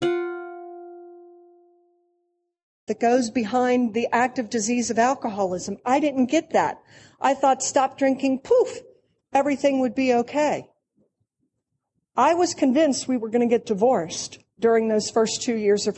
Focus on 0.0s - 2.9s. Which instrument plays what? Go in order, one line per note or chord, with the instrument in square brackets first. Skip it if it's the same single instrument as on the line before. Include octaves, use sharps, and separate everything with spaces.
[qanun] F4 F#5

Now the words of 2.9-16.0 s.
that goes behind the active disease of alcoholism. I didn't get that. I thought stop drinking, poof, everything would be okay. I was convinced we were going to get divorced during those first two years of